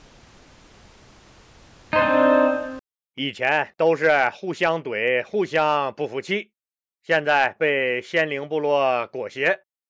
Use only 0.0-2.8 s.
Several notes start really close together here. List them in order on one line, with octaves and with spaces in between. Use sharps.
D#4 C5 D4 C4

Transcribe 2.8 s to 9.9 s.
以前都是互相怼、互相不服气，现在被仙灵部落裹挟，